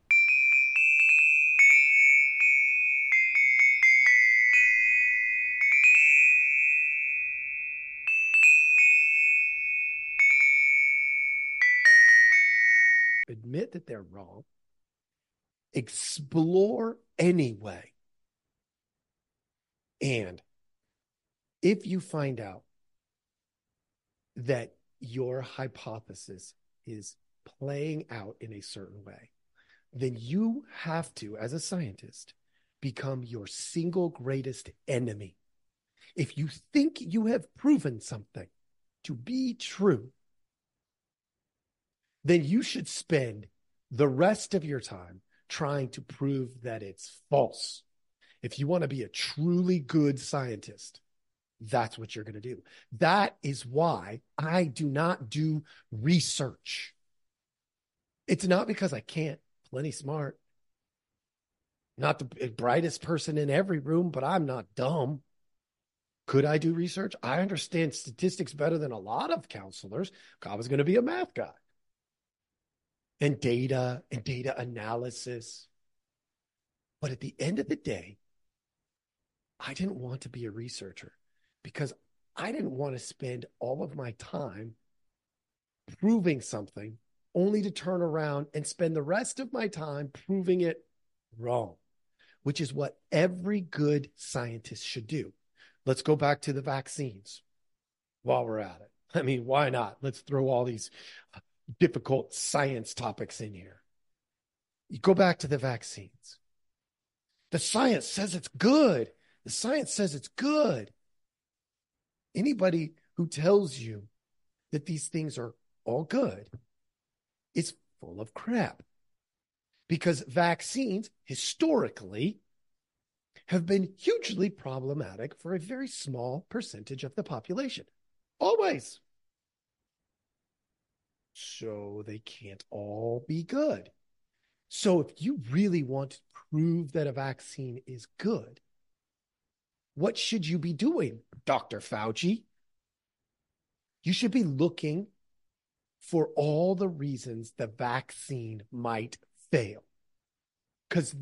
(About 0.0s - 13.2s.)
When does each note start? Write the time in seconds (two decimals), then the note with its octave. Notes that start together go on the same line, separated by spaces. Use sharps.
0.11 D7
0.28 D#7
0.52 D#7
0.76 E7
1.00 E7
1.09 D#7
1.19 E7
1.59 C#7
1.70 D7
2.40 D#7
3.12 C7
3.35 C#7
3.59 C#7
3.83 C7
4.06 B6
4.53 D#7
5.61 C#7
5.72 D7
5.84 D#7
5.95 E7
8.07 E7
8.34 E7
8.43 D#7
8.78 C#7
10.19 C#7
10.31 D7
10.41 C#7
11.62 B6
11.85 A#6
12.09 A#6
12.32 C#7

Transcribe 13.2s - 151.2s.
admit that they're wrong, explore anyway. And if you find out that your hypothesis is playing out in a certain way, then you have to, as a scientist, become your single greatest enemy. If you think you have proven something to be true, then you should spend the rest of your time trying to prove that it's false. If you want to be a truly good scientist, that's what you're going to do. That is why I do not do research. It's not because I can't plenty smart. Not the brightest person in every room, but I'm not dumb. Could I do research? I understand statistics better than a lot of counselors. I was going to be a math guy. And data and data analysis. But at the end of the day, I didn't want to be a researcher because I didn't want to spend all of my time proving something only to turn around and spend the rest of my time proving it wrong, which is what every good scientist should do. Let's go back to the vaccines while we're at it. I mean, why not? Let's throw all these difficult science topics in here. You go back to the vaccines. The science says it's good. The science says it's good. Anybody who tells you that these things are all good is full of crap. Because vaccines historically have been hugely problematic for a very small percentage of the population. Always. So they can't all be good. So if you really want to prove that a vaccine is good, what should you be doing, Dr. Fauci? You should be looking for all the reasons the vaccine might fail. Because